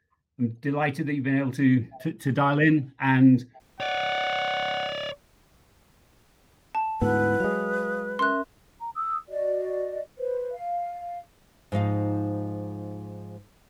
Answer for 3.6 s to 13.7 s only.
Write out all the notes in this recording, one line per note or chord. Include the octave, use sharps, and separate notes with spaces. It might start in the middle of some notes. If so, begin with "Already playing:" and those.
C#5 D5 F#5
A5
D2 G#2 B3 E4 B4 F#5
F#3 G#3 F5 D#6
C#4 A#4 E5 C6 F#6
A#5
D#6 E6
F#4 D5 D#5
B4 C5
F5
G#2 F3 D#4 F5